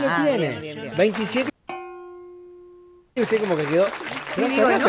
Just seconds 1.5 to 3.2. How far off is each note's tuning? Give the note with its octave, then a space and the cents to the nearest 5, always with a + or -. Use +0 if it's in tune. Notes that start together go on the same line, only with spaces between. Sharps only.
F4 +30 F#5 +40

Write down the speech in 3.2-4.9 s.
y usted como que quedó... No hace digo, rato